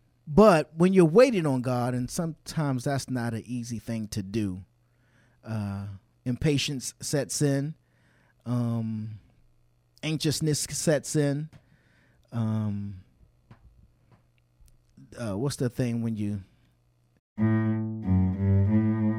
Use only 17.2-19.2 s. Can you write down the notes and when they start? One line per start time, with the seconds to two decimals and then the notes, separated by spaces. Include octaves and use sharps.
17.39 A2
18.05 F#2
18.38 G2
18.70 A2